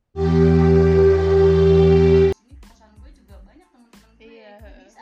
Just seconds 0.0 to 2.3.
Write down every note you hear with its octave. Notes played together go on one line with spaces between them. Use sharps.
E2 G4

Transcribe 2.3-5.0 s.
sini kosan gue juga banyak teman-teman gue. Iya Bisa